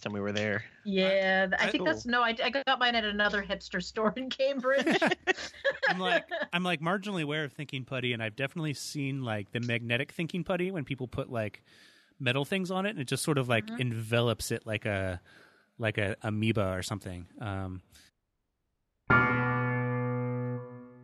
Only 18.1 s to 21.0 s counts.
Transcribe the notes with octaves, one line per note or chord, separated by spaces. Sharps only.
B2 D6 F6